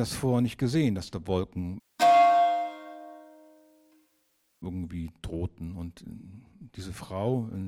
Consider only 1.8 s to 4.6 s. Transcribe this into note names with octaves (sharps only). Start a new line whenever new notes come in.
D#4 C5 F5 C#6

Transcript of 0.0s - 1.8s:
das vorher nicht gesehen, dass da Wolken